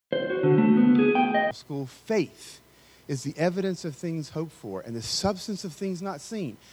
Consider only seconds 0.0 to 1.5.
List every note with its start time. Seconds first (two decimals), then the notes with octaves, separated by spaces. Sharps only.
0.13 C5
0.30 F#4
0.43 D3
0.58 A3
0.77 B3
0.99 G#4
1.15 G5
1.35 D#5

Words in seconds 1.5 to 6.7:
school. Faith is the evidence of things hoped for and the substance of things not seen.